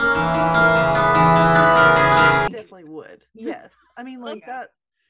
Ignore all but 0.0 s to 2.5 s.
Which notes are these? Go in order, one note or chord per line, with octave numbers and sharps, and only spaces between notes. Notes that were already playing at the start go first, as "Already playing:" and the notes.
Already playing: A#3 C#4
E3
E3
A#3
C#3
B3
E3
E3
B3 B4
C#3 A#4
C#3 G#4
C#3 A#4 B4